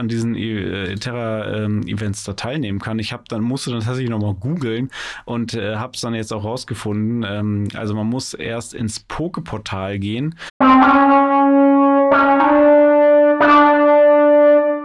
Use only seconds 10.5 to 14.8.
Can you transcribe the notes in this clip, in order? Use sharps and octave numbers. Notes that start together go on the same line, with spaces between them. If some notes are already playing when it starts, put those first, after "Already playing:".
C4
C#4
C#4
D#4
D4
D4